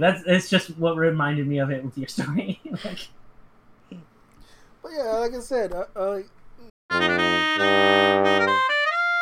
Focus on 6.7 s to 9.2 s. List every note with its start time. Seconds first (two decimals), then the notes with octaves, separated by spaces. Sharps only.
6.91 F2 F4
7.00 D#4
7.08 D4
7.18 D#4
7.58 G2 D#4
8.24 D#4
8.39 A#4
8.47 C5
8.69 D5
8.86 D#5
8.91 F5